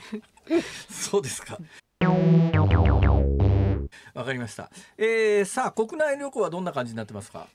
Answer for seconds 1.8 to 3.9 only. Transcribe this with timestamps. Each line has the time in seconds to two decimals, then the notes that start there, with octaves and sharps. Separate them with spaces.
2.01 E3 F#3
2.53 G2 D#3
2.71 E2
2.85 C#2
3.02 C#2
3.40 G2